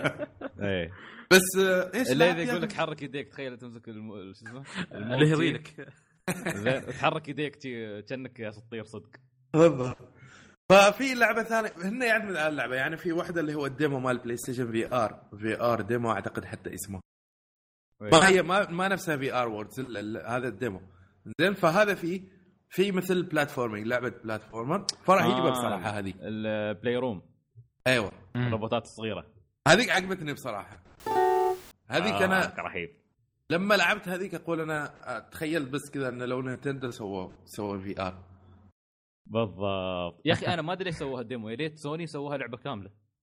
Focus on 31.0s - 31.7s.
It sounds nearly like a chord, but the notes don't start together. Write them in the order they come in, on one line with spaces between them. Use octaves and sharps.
A4 G4 F#4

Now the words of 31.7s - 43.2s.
هذيك آه، أنا رهيب. لما لعبت هذيك أقول أنا تخيلت بس كذا انه لو نينتندو سووا سووا VR. بالضبط. يا أخي أنا ما أدري ليش سووها ال demo. يا ريت سوني سووها لعبة كاملة.